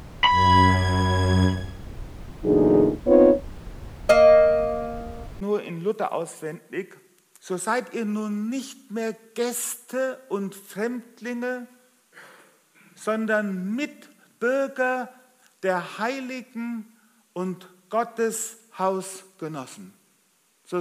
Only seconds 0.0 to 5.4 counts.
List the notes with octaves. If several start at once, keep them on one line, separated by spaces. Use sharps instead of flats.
F#2 B5 G#6
E2 A#2 D3 F#3 D#4 G#4
B3 C4 D#4 F4 B4 C#5
A#3 D#5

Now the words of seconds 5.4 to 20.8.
nur in Luther auswendig. So seid ihr nun nicht mehr Gäste und Fremdlinge, sondern Mitbürger der Heiligen und Gottes Hausgenossen. So